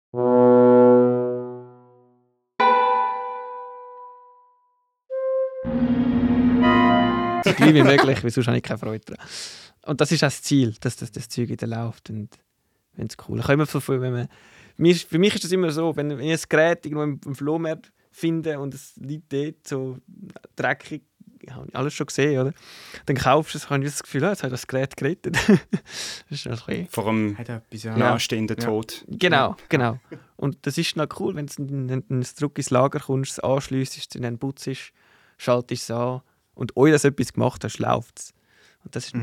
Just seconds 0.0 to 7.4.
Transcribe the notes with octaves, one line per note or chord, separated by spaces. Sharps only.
B2
B4 G5 A5 B5
C5
A#1 D#2 A#3 B3 C#4 A#4
A1 F#2 A#2
A#1 A2 F#3 F4 D#5 G5 B5 C6
F4 C7